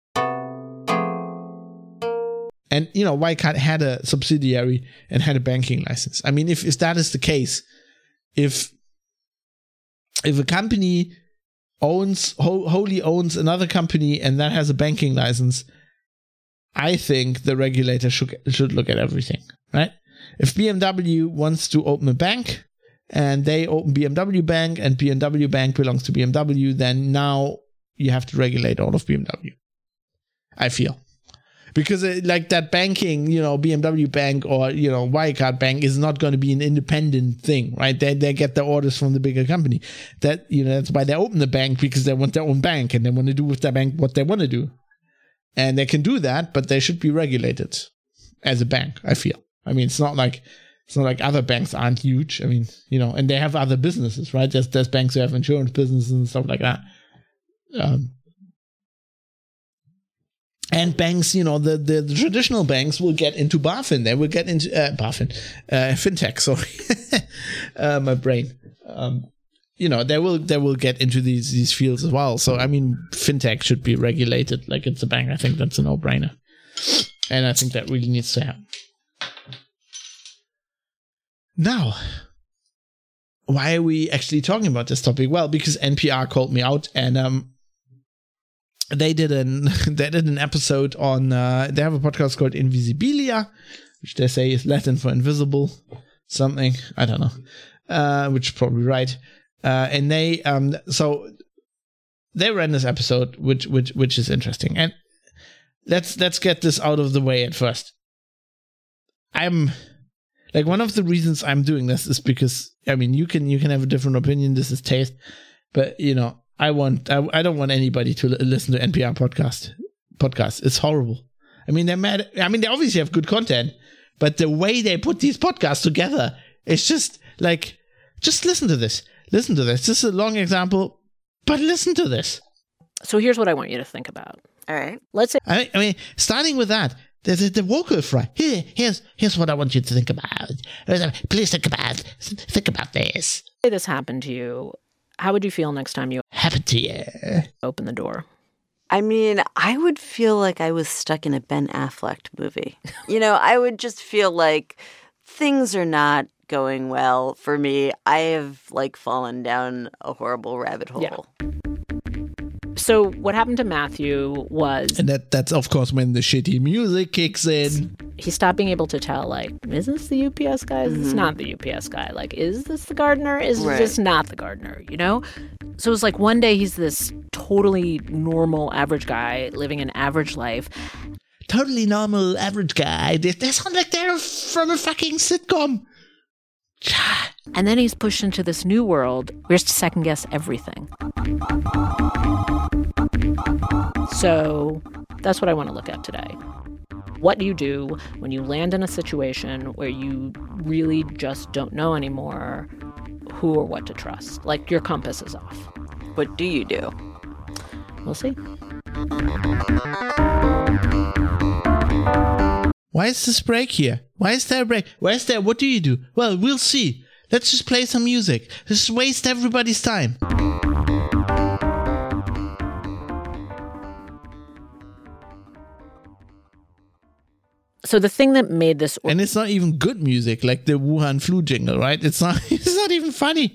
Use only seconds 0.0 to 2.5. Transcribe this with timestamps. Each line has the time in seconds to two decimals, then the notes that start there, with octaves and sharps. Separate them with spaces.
0.16 C3 B3 F#4 A4
0.88 F3 A3 B3 C4 G4 G#4
2.02 A#3